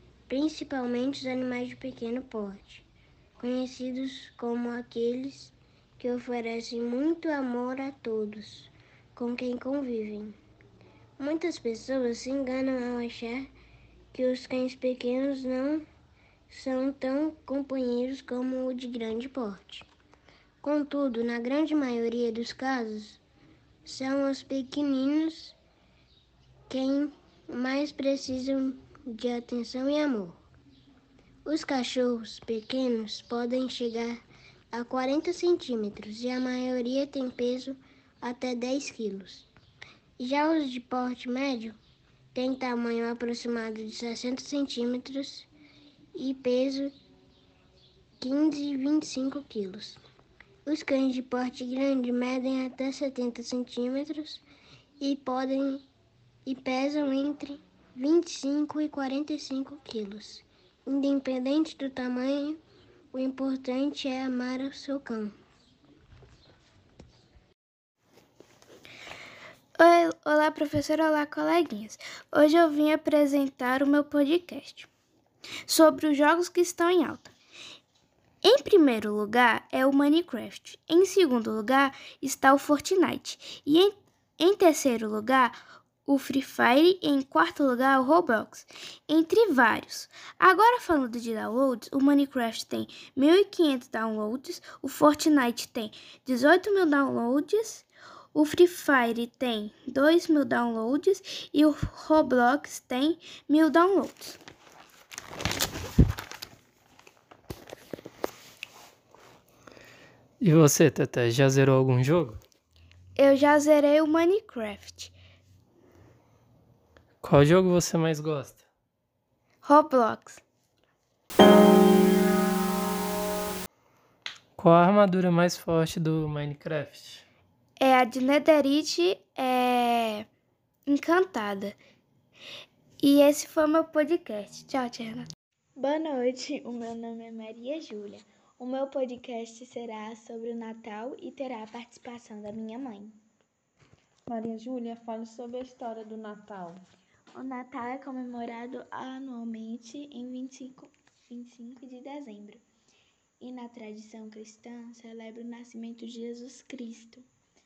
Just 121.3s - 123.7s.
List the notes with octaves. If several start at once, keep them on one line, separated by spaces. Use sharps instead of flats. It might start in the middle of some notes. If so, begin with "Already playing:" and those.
F#3 G#3 D#4 G5 G7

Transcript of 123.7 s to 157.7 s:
Qual a armadura mais forte do Minecraft? É a de Netherite é encantada. E esse foi meu podcast. Tchau, Tia Boa noite, o meu nome é Maria Júlia. O meu podcast será sobre o Natal e terá a participação da minha mãe. Maria Júlia, fale sobre a história do Natal. O Natal é comemorado anualmente em 25, 25 de dezembro e, na tradição cristã, celebra o nascimento de Jesus Cristo.